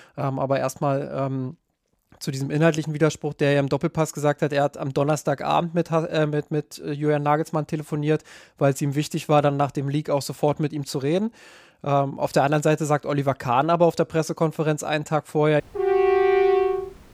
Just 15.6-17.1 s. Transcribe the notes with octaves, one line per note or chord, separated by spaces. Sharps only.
F#4 G4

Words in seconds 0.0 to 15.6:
Ähm, aber erstmal zu diesem inhaltlichen Widerspruch, der ja im Doppelpass gesagt hat, er hat am Donnerstagabend mit, äh, mit, mit äh, Julian Nagelsmann telefoniert, weil es ihm wichtig war, dann nach dem Leak auch sofort mit ihm zu reden. Ähm, auf der anderen Seite sagt Oliver Kahn aber auf der Pressekonferenz einen Tag vorher,